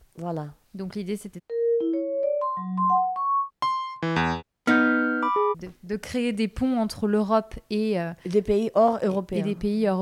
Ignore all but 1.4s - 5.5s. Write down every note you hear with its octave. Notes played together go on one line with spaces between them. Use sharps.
A#4
E4
C#5
D5
C6
F#3
C6
F#5
C#6
C6
E3
E2
B3 D#4 F6 G6
B5 D6
G#4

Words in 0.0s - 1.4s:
voilà. Donc l'idée, c'était